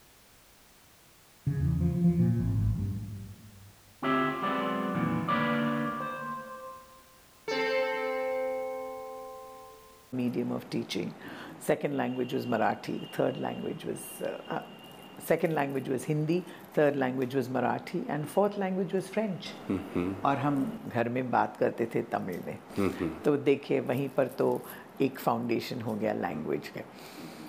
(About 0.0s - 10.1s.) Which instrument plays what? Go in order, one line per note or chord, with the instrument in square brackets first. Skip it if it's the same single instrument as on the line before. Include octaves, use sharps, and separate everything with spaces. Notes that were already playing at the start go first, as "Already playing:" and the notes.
[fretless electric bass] C#3
E2
F3
F3
A#2
G#1
A1
G2
[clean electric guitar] D2 C4 F4 G4 C#5 E5
F#3 G#3 B3 C4 D5
F2 A#2 D#3 E3
D2 C#3 A#3 B4 C#5 D5
C5
[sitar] C4 A4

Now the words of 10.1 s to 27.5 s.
medium of teaching second language was Marathi third language was second language was Hindi third language was Marathi and fourth language was French और हम घर में बात करते थे तमिल में। तो देखिए वहीं पर तो एक फाउंडेशन हो गया लैंग्वेज का।